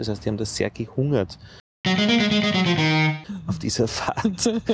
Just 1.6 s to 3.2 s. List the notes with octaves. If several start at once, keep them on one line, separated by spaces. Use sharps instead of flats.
F#3
G#3
A#3
G#3
G#3
G#3
F#3
F3
D#3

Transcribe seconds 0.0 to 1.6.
Das heißt, die haben das sehr gehungert